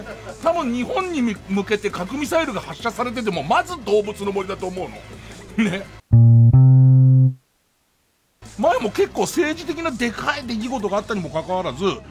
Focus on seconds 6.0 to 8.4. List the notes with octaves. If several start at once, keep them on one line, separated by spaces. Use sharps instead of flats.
A#2
C3